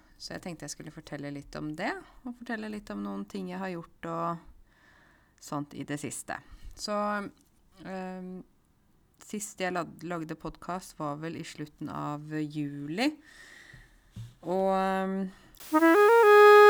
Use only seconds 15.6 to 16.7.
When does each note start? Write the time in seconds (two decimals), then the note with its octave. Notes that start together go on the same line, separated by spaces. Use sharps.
15.72 D#4
15.80 E4
15.95 G#4
16.09 A#4
16.23 G#4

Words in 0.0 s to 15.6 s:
Så jeg tenkte jeg skulle fortelle litt om det, og fortelle litt om noen ting jeg har gjort og sånt i det siste. Så um, sist jeg lagde podkast, var vel i slutten av juli. Og um,